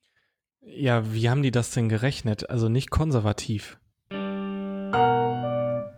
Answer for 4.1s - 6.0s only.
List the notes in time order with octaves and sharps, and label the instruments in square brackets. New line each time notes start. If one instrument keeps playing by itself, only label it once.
[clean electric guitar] G3 D4
[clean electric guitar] G#2 B2 [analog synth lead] A#4 [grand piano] F#5 F6
[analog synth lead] D5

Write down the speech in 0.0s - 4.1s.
Ja, wie haben die das denn gerechnet? Also nicht konservativ.